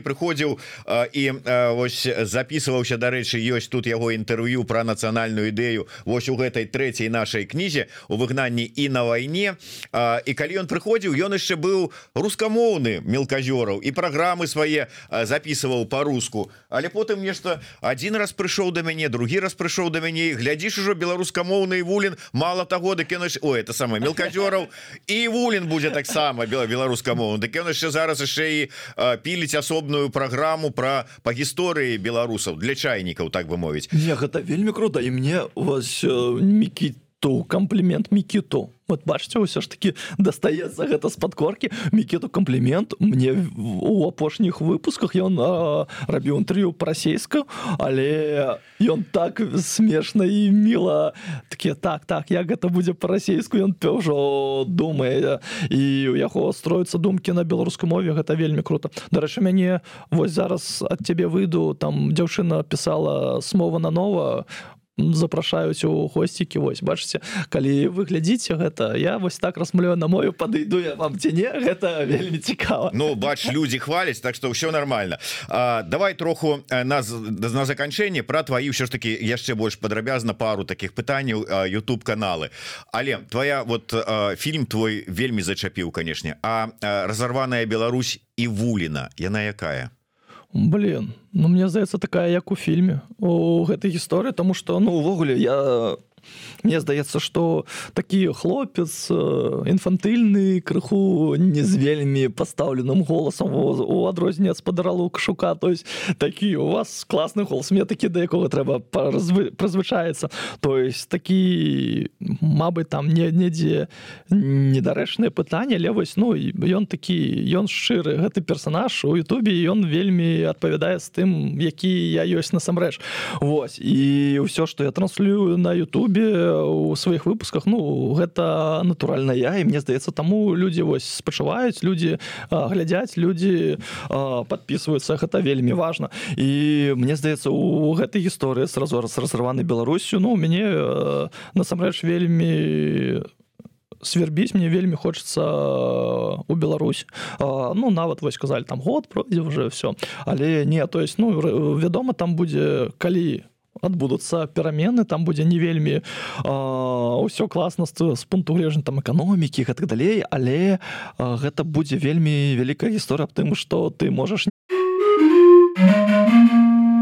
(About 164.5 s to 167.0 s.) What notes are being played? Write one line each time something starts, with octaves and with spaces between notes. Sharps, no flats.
F#4
G#4
D#4
F4
F#3
G#3
G#3
A#3
A#3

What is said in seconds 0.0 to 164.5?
прыходзіў і вось записываўся дарэчы ёсць тут яго інтэрв'ю про нацыянальную ідэю Вось у гэтай трэцяй нашай кнізе у выгнанні і на вайне. І калі ён прыходзіў ён яшчэ быў рускамоўны мелказёраў і праграмы свае записываў по-руску але потым нешта один раз прыйшоў прыйшоў до мяне другі раз прыйшоў до мяне глядзіш ужо беларускамоўны вулін мало таго да кіно о это самое мелкадёраў і вулін будзе таксама бела беларускамоўны дык ён яшчэ зараз яшчэ і піліць асобную праграму про па гісторыі беларусаў для чайнікаў так бы мовіць не гэта вельмі круто і мне вас мікіту комплімент мікіту вот бачыце ўсё ж таки дастаецца гэта з-пад коркі мікету комплімент мне у апошніх выпусках ён рабіў інтэрв'ю па-расейска але ён так смешна і міла такі так так як гэта будзе па-расейску ён ўжо думае і у яго строятся думкі на беларускай мове. Гэта вельмі круто. Дарэчы мяне вось зараз ад цябе выйду там дзяўчына пісала смова на нова запрашаюць у госцікі вось бачыце калі вы глядзіце гэта я вось так размлю на мою падыйду я вам ці не гэта вельмі цікава Ну бач людзі хваляць так что ўсё нормально а, давай троху нас на заканчэнне про твои ўсё ж таки яшчэ больш падрабязна пару таких пытанняў YouTube каналы але твоя вот фільм твой вельмі зачапіў канешне. А разорваная Беларусь і вуліна яна якая блин ну мне здаецца такая як у фільме у гэтай гісторыі тому что ну увогуле я Мне здаецца что такі хлопец інфантыльны крыху не з вельмі пастаўленым голосам у адрозненне спадаралу кашука. То есть такі у вас класны голос мне такі да якога трэба прызвычаецца то есть такі Мабы там не недзе недарэчнае пытанне але вось ну ён такі ён шчыры гэты персонаж у Ютубе ён вельмі адпавядае з тым які я ёсць насамрэч. Вось і ўсё что я транслюю на Ютубе Ютубе у сваіх выпусках ну гэта натуральна я і мне здаецца таму людзі вось спачуваюць людзі глядзяць людзі подписываются гэта вельмі важно. І мне здаецца у гэтай гісторыі сразу раз разрываны Беларусю ну мяне насамрэч вельмі свербіць мне вельмі хочется у Беларусь ну нават вось сказали там год пройдзе уже все але не то есть ну вядома там будзе калі у адбудуцца перамены там будзе не вельмі ўсё класна з пункту глежня там эканомікі гэтак далей але а, гэта будзе вельмі вялікая гісторыя аб тым што ты можаш